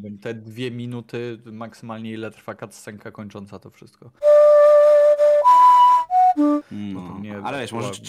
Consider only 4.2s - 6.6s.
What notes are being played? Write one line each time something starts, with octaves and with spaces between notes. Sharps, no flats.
D5
D5
B5
F#5
D4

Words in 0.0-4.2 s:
wiem, te dwie minuty maksymalnie ile trwa cutscenka kończąca to wszystko.